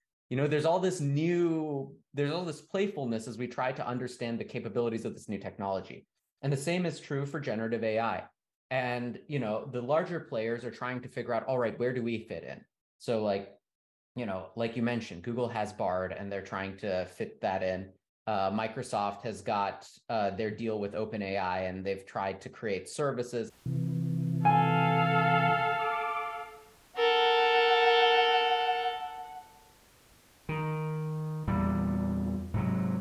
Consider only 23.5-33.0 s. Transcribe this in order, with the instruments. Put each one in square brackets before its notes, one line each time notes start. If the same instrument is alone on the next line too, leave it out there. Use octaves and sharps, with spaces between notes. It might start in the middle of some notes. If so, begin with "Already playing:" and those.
[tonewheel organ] C3 E3
[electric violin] A4 F5 [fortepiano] G#5
[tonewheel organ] D6
[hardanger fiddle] A4 A#4 [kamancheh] F#5
[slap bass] D#3
E2 A#2 G3
G#2 C3 F#3